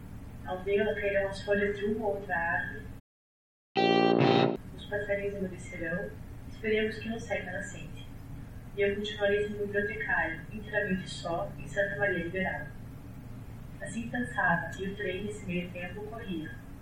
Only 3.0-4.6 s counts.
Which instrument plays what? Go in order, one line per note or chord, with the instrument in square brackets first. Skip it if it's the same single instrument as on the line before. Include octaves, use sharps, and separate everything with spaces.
[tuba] A#1 [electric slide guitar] G4
[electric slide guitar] C#3 G4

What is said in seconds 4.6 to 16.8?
os passarinhos emudecerão, esperemos que não seca nascente. E eu continuarei sendo bibliotecário, inteiramente só, em Santa Maria Liberal. Assim pensava, e o trem nesse meio tempo corria.